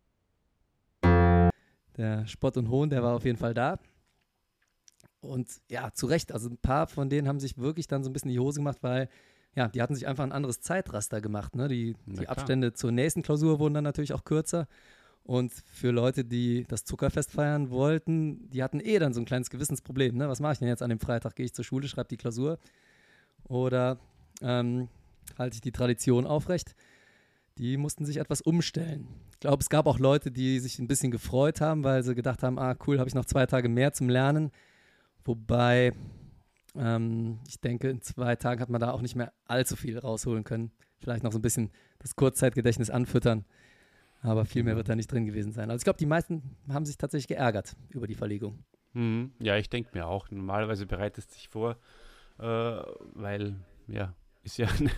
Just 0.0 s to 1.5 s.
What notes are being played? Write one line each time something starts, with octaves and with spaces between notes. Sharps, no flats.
F2